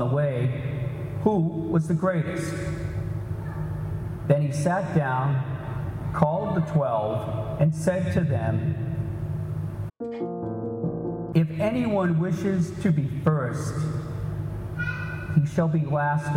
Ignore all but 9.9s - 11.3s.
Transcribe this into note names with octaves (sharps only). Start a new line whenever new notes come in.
A#3
F3
A2
A#3
A1
F3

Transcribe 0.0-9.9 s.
the way who was the greatest. Then he sat down, called the twelve, and said to them,